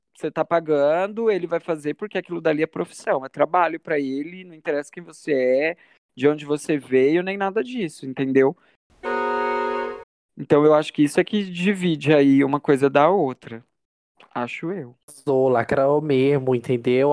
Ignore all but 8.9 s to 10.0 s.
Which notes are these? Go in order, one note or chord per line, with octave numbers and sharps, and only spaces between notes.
B3 F#4 G#4 A#4 C5 C#5